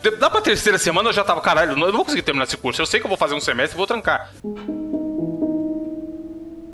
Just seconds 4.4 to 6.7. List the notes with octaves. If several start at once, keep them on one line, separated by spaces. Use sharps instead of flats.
G#3
D#4
D#4
E3
D#4